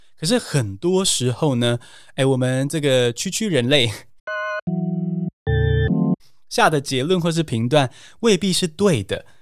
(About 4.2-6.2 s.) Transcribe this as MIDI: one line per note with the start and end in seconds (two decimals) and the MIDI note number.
4.27 4.59 75
4.27 4.59 84
4.27 4.59 90
4.67 5.28 52
4.67 5.28 54
5.47 5.87 39
5.47 5.87 45
5.47 5.87 49
5.47 5.87 69
5.47 5.87 79
5.47 5.87 93
5.88 6.14 51
5.88 6.14 53
5.88 6.14 54
5.88 6.14 57
5.88 6.14 60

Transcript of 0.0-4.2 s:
可是很多时候呢，哎，我们这个区区人类